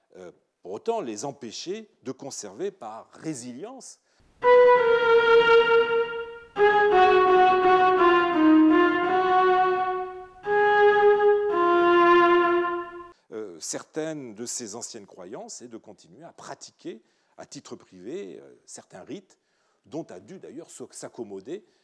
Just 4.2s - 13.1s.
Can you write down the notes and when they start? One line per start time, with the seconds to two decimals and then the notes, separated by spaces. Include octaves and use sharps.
4.44 B4
4.79 A#4
6.57 G#4
6.92 F#4
7.28 F#4
7.63 F#4
7.99 F4
8.34 D#4
8.70 F4
9.06 F#4
10.48 G#4
11.55 F4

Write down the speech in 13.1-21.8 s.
euh, certaines de ces anciennes croyances et de continuer à pratiquer à titre privé euh, certains rites dont a dû d'ailleurs s'accommoder